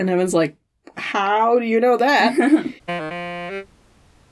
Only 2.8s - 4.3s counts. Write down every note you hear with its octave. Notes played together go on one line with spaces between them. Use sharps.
F3
D#3
F3
G3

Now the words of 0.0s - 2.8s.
And Evan's like, how do you know that?